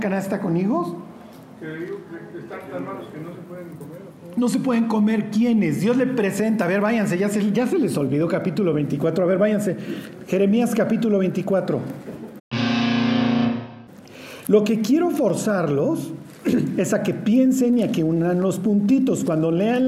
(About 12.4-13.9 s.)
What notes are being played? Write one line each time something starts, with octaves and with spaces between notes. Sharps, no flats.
A#2 C4